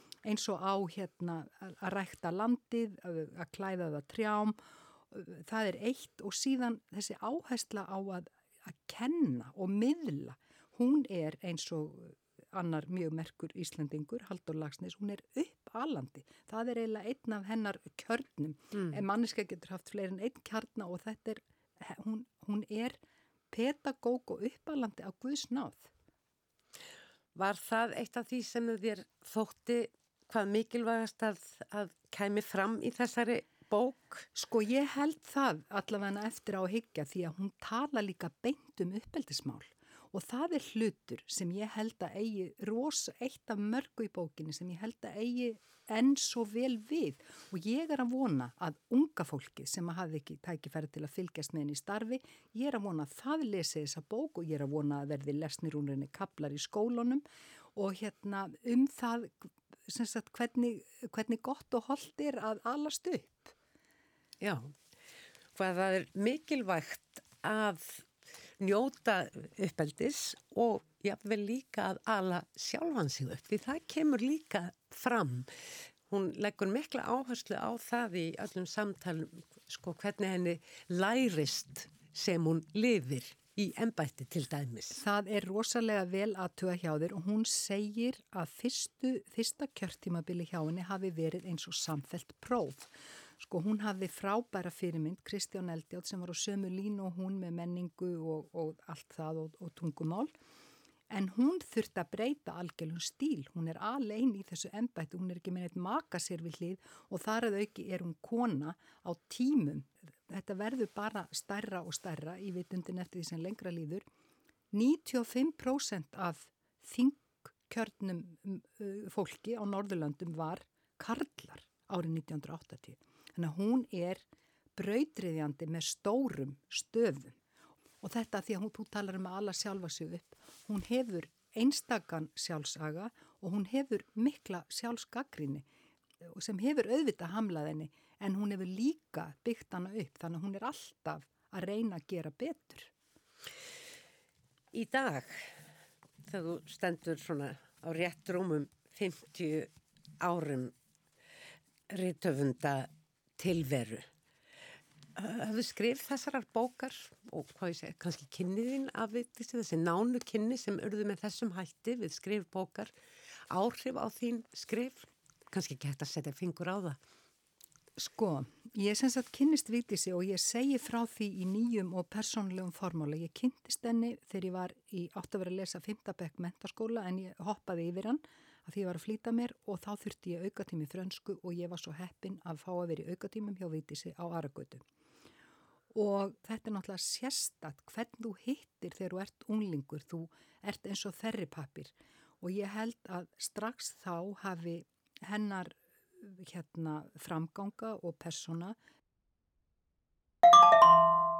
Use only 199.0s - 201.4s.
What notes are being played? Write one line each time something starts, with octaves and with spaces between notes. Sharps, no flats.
F5
D6
A5
E5
C6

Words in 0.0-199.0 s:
eins og á hérna að rækta landið, að klæða það trjám, það er eitt og síðan þessi áhersla á að, að kenna og miðla, hún er eins og annar mjög merkur Íslandingur, Haldur Lagsnes, hún er upp alandi. Það er eiginlega einn af hennar kjörnum. Mm. En manniska getur haft fleiri en einn kjarna og þetta er, hún, hún er pedagóg og uppalandi á Guðsnáð. Var það eitt af því sem þér þótti hvað mikilvægast að, að kæmi fram í þessari bók? Sko ég held það allavega eftir á higgja því að hún tala líka beint um uppeldismál og það er hlutur sem ég held að eigi rosa eitt af mörgu í bókinni sem ég held að eigi enn svo vel við og ég er að vona að unga fólki sem að hafi ekki tækifæri til að fylgjast með henni í starfi, ég er að vona að það lesi þessa bók og ég er að vona að verði lesnirúnurinn kaplar í skólunum og hérna um það sagt, hvernig, hvernig gott og holdt er að alast upp. Já, hvað það er mikilvægt að njóta uppeldis og jáfnvel líka að ala sjálfan sig upp því það kemur líka fram. Hún leggur mikla áherslu á það í öllum samtalum sko hvernig henni lærist sem hún lifir í ennbætti til dæmis. Það er rosalega vel að tuga hjá þér og hún segir að fyrstu, fyrsta kjörtímabili hjá henni hafi verið eins og samfelt próf Sko hún hafði frábæra fyrirmynd, Kristján Eldjátt sem var á sömu línu og hún með menningu og, og allt það og, og tungumál. En hún þurfti að breyta algjörlun stíl, hún er alveg í þessu ennbættu, hún er ekki með eitt maka sér við hlið og þar að auki er hún kona á tímum. Þetta verður bara stærra og stærra í vitundin eftir því sem lengra líður. 95% af þingkjörnum fólki á Norðurlandum var karlar árið 1980. Þannig að hún er brautriðjandi með stórum stöfum og þetta því að hún, talar um að alla sjálfa sig upp, hún hefur einstakann sjálfsaga og hún hefur mikla sjálfsgagrinni sem hefur auðvitað hamlaðinni en hún hefur líka byggt hana upp þannig að hún er alltaf að reyna að gera betur. Í dag, þegar þú stendur svona á rétt rúmum 50 árum rítöfunda tilveru. Hafðu skrif þessarar bókar og hvað ég segi, kannski kynniðinn af þessi nánu kynni sem urðu með þessum hætti við skrif bókar, áhrif á þín skrif, kannski hægt að setja fingur á það. Sko, ég sem sagt kynnist Vítísi og ég segi frá því í nýjum og persónlegum formála. Ég kynntist henni þegar ég var í átt að vera að lesa 5. bekk mentaskóla en ég hoppaði yfir hann að því ég var að flýta mér og þá þurfti ég aukatími frönsku og ég var svo heppin að fá að vera í aukatímum hjá Vítísi á Aragötu. Og þetta er náttúrulega sérstatt hvern þú hittir þegar þú ert unglingur, þú ert eins og þerripapir og ég held að strax þá hafi hennar hérna, framganga og persóna